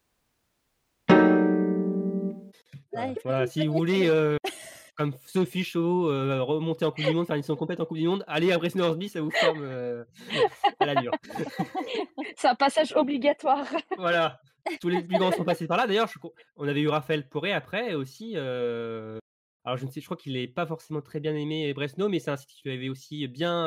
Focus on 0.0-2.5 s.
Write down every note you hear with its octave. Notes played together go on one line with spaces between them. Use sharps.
F#3 G3 A3 A#3 D#4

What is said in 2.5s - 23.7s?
là, Voilà, si vous voulez, euh, comme Sophie Chaud, euh, remonter en Coupe du Monde, faire une mission complète en Coupe du Monde, allez à Bresnorsby, ça vous forme euh, à la dure. C'est un passage obligatoire. Voilà, tous les plus grands sont passés par là. D'ailleurs, on avait eu Raphaël Poré après aussi. Alors, je ne sais, je crois qu'il n'est pas forcément très bien aimé Bresno, mais c'est un site qui lui avait aussi bien.